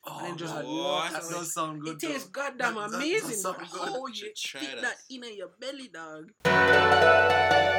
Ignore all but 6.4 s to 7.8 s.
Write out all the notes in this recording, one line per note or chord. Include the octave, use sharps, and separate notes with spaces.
F#2 F#3 A3 F#4 B4
B4
A4 D5
F#5
B4 E5
D5 F#5
D5 F#5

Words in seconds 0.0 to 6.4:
Oh, and then just God. What? that does sound good. it tastes though. goddamn That- that amazing. does sound good. How you Should try stick that. that in your belly, dog?